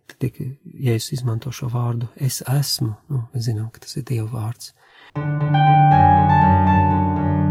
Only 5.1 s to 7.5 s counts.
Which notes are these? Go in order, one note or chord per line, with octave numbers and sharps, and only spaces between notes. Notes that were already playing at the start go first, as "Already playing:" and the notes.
D3
D3
G5
D3
F#2 G#5
D3
A5
F#2
F#2 A5
D3
F#2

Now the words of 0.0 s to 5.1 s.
tiek, ja es izmanto šo vārdu, es esmu, nu, mēs zinām, ka tas ir Dieva vārds.